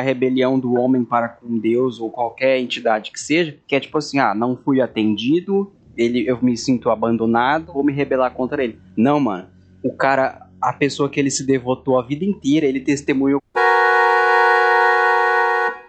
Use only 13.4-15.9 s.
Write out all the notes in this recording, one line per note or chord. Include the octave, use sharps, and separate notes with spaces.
F#4 A#4 B4 G#5 A#5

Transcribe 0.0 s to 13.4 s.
rebelião do homem para com Deus, ou qualquer entidade que seja, que é tipo assim: ah, não fui atendido, ele, eu me sinto abandonado, vou me rebelar contra ele. Não, mano. O cara. A pessoa que ele se devotou a vida inteira, ele testemunhou